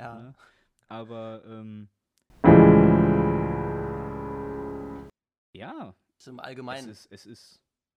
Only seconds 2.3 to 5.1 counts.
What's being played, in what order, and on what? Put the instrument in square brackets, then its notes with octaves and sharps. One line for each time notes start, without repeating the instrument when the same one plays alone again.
[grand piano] C#2 A2 E3 F3 G3 G#3